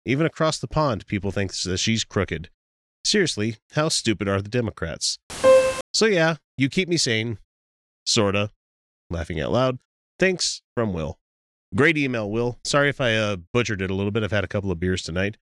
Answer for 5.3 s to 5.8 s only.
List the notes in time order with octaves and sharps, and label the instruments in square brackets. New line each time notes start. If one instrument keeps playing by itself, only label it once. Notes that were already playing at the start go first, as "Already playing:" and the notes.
[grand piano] C5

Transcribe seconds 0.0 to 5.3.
Even across the pond, people think that she's crooked. Seriously, how stupid are the Democrats?